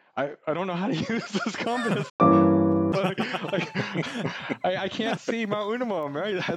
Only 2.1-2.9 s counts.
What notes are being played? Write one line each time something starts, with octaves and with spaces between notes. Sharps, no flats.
G2 E3 A#3 C#4 D6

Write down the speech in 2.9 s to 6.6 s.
like, like I, I can't see Mount Umunhum, right?